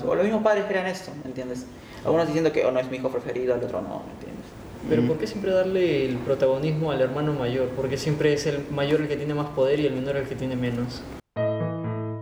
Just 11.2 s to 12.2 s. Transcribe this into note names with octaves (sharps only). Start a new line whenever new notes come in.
A2 D#5
E3
A2